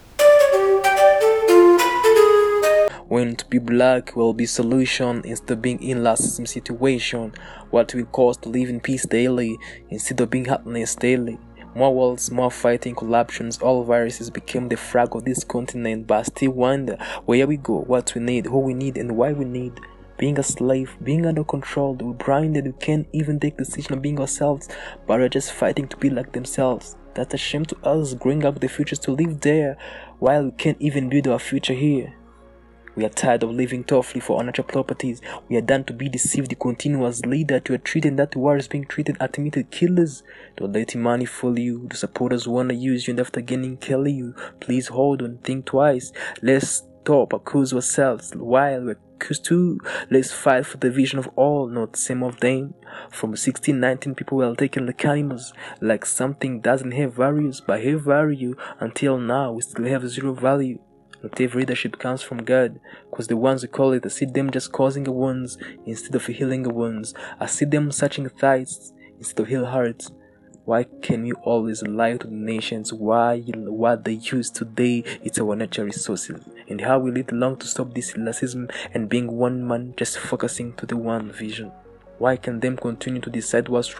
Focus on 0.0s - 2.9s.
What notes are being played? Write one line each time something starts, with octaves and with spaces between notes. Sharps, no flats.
D5
C#5
G4
G5
D5
A4
F4
B5
A4
G#4
D#5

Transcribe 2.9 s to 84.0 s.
When to be black will be solution instead of being in racism situation? What will cost to live in peace daily instead of being happiness daily? More wars, more fighting, corruptions, all viruses became the flag of this continent, but I still wonder where we go, what we need, who we need, and why we need being a slave, being under control, we're blinded, we can't even take decision of being ourselves, but we're just fighting to be like themselves. That's a shame to us, growing up the futures to live there, while we can't even build our future here. We are tired of living toughly for our natural properties. We are done to be deceived continuously that we are treated that war is being treated admitted killers. Don't let money fool you. The supporters wanna use you and after getting kill you. Please hold on, think twice. Let's stop accuse ourselves while we're Cause too, let's fight for the vision of all, not some of them. From 1619, people were taking the animals like something doesn't have values, but have value. Until now, we still have zero value. Not every leadership comes from God, cause the ones who call it, I see them just causing wounds instead of healing wounds. I see them searching thighs instead of heal hearts. Why can we always lie to the nations? Why what they use today? It's our natural resources. And how will it long to stop this racism and being one man just focusing to the one vision? Why can them continue to decide what's